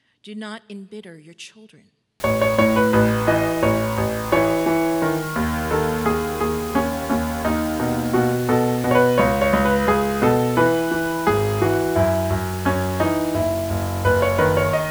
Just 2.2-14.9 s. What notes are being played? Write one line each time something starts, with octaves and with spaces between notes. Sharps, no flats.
A1 C#5
C#5
A2 C#5
B4
A1 B4
E3 D#5
A1 C#5
A1
E3 C#5
E3
D#3
D#2
D#3 A4
D#2 G#4
D#2 G#4
D#2 C#4
D#2 C#4
D#2 D#4
B2 D#4
B2 F#4
B2 A4
B2
C#5
B4
C#2 C#5
C#5
C#2
B4
C#2 G#4
B2 A4
E3 B4
E3
G#1 G#4
E3 F#4
F#2 E4
F#2
F#2 C#4
E3 D#4
F#1 E4
F#1
F#1 B4
C#5
D#3 B4
C#5
D#5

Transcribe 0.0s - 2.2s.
do not embitter your children,